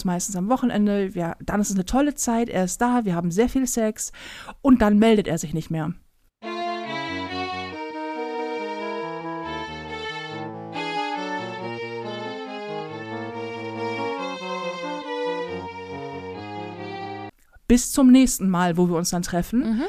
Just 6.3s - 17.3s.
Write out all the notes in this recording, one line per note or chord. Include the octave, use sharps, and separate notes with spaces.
A3 F4
A3
C#3 E4
F#2
F#2 F#4
F#2
D#4 A#4
D#4
B3
D#4
G#3
E4
E3
E4
D#2 A4
D#2
D#3 A4
D#3
A2
E3
D4 G#4
D4
F#3 A4
A#2
A#2 A#4
A#2
G#3 A4
C4
G#3 G#4
D#3
A2 A4
A#3
A2 A#4
A2
A#3 A#4
C#4
F#3 C5
F#3
F3
D4
D4 B4
F3
F#2 A#4
F#2
C#3
F#2
G#2 G#4
F3
G#2 G4
G#2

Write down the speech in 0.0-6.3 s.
meistens am Wochenende, wir, dann ist es eine tolle Zeit, er ist da, wir haben sehr viel Sex. Und dann meldet er sich nicht mehr.